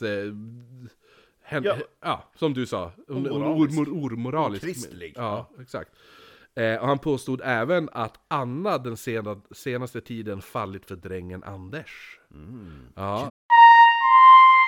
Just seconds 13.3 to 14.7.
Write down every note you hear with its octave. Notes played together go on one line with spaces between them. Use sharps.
A#5
C6